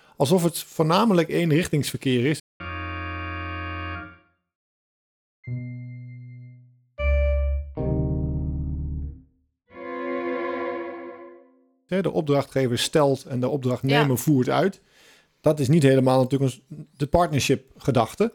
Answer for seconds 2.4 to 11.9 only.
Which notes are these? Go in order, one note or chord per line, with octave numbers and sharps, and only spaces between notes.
F2 D#4 C#5 F5 D6
B2 C7
C#2 D5
D1 C3 D#3
C4 F4 B4 C#5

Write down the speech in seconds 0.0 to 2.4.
Alsof het voornamelijk eenrichtingsverkeer is.